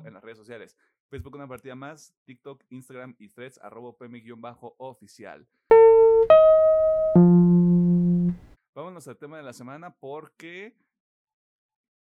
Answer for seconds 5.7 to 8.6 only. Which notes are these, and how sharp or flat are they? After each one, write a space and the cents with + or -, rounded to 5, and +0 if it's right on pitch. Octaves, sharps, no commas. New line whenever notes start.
A4 +40
D#5 +25
F3 +5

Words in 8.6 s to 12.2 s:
Vámonos al tema de la semana porque